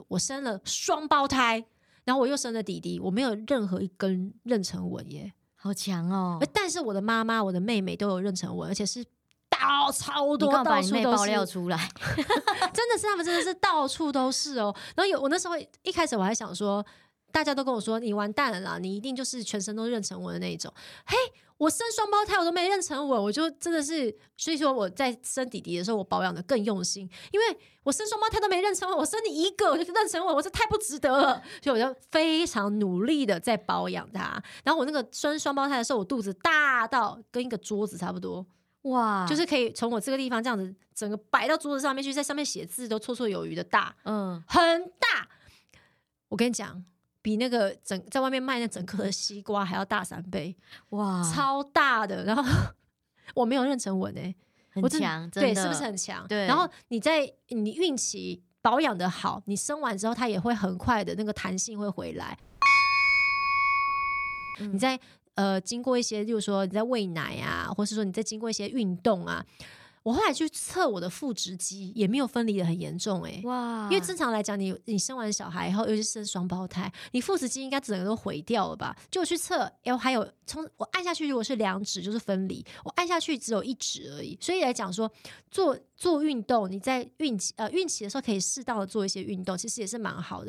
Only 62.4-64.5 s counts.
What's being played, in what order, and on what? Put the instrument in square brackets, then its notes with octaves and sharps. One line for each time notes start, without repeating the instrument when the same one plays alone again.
[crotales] C#6 C#7